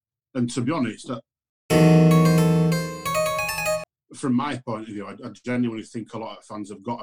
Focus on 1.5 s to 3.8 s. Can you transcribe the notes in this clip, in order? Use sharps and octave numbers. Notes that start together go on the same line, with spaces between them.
E2 D#3 F#3 A4
C#5
C5
A4
C5
C#5
D#5
C#5
G#5
A5
G#5
D#5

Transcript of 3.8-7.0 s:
from my point of view, I, I, genuinely think a lot of fans have got